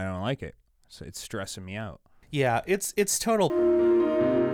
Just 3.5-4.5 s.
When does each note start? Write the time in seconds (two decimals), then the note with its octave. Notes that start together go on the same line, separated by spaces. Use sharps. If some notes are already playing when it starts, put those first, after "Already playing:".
Already playing: D#4 F4
3.58 A#3
3.79 A#3
4.00 D#4
4.21 C3